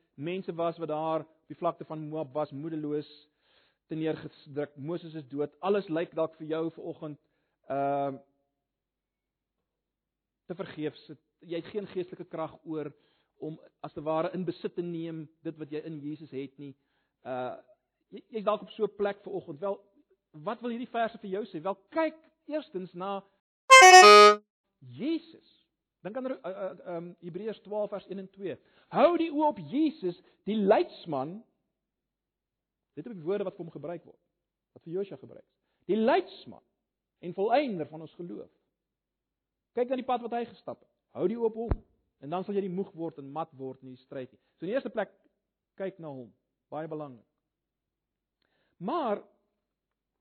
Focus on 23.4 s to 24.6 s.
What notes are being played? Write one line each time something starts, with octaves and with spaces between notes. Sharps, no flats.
C5
F#4
F#4
G#3